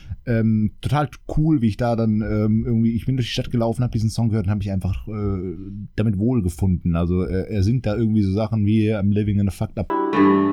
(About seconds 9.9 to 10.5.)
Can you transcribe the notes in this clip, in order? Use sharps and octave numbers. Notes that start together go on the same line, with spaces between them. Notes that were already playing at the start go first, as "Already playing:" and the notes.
Already playing: G3 D4 E4 F#4
G2 E3 A3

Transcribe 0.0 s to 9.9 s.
Ähm, total cool, wie ich da dann ähm, irgendwie, ich bin durch die Stadt gelaufen, habe diesen Song gehört und habe mich einfach äh, damit wohlgefunden. Also äh, er singt da irgendwie so Sachen wie I'm living in a fucked up